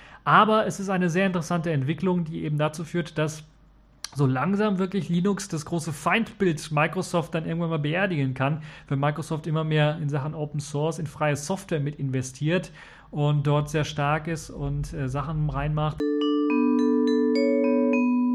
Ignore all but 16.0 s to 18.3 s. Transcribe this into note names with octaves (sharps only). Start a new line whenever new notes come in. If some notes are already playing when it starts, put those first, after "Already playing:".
Already playing: D4 A4
D4
B3
A4
A4
C#5
B3
B3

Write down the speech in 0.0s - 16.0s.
Aber es ist eine sehr interessante Entwicklung, die eben dazu führt, dass so langsam wirklich Linux das große Feindbild Microsoft dann irgendwann mal beerdigen kann, wenn Microsoft immer mehr in Sachen Open Source, in freie Software mit investiert und dort sehr stark ist und äh, Sachen reinmacht.